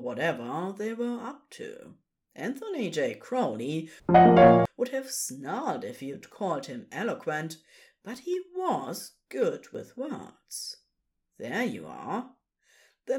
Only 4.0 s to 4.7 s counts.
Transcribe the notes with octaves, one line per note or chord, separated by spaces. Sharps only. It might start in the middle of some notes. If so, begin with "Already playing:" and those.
F3
D#5 F#5
A#3
C#5 F5
A#2